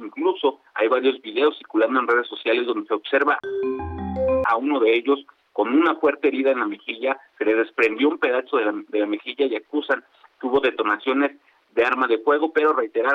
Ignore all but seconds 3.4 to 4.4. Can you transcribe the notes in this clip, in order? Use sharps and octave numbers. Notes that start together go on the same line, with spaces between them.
G4
C4
E2
G3
C5
C4